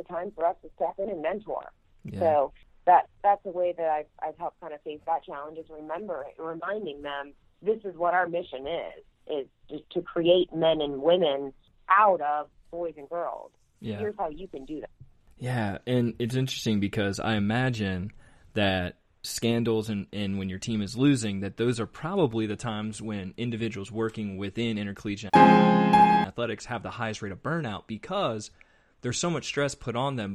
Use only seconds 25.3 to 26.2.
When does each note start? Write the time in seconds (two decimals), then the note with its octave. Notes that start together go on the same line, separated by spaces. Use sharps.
25.34 C#3 F3 G#3 C4 G#5
25.93 G#5